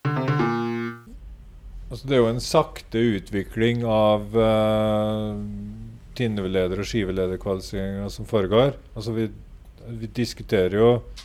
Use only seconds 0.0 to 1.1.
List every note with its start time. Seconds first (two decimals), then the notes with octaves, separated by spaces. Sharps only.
0.05 D3
0.16 C3
0.28 D3
0.39 A#2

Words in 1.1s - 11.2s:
Altså, det er jo en sakte utvikling av uh, tinneleder- og skivelederkvalifiseringa som foregår. Altså, vi, vi diskuterer jo